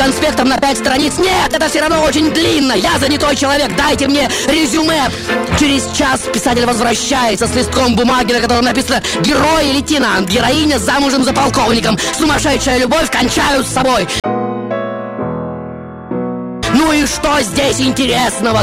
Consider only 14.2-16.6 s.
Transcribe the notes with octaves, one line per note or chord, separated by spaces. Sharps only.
A#2 G#3 B3 D#5 F#5
C#5 E5
E2 B2 G#3 B3
B2 F#3 B3